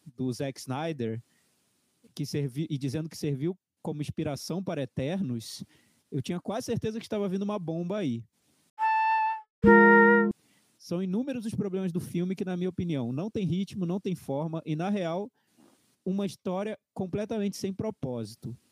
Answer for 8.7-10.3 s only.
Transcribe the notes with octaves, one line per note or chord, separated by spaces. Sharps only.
A5
G#3 F4 A#4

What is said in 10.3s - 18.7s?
São inúmeros os problemas do filme que, na minha opinião, não tem ritmo, não tem forma e, na real, uma história completamente sem propósito.